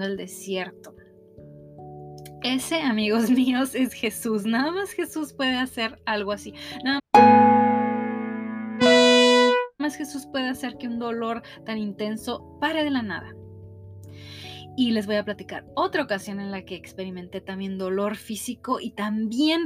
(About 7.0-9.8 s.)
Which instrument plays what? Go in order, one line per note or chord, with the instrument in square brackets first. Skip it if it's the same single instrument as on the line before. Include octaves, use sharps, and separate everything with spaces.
[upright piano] A2 B3 [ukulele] G#5
[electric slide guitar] B3 E5 [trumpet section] B4